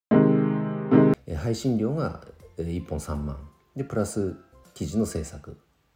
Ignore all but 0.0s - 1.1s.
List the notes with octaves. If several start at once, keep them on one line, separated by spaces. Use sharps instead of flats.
C3 D#3 G#3
C3 D#3 G#3